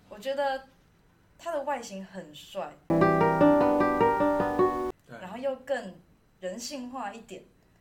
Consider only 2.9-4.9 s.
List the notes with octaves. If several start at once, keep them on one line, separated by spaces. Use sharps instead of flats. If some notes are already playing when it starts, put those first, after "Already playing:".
Already playing: E3 G3 C4 E4
G4
A#4
D4
B3
G4
A#4
D4
B3
F#4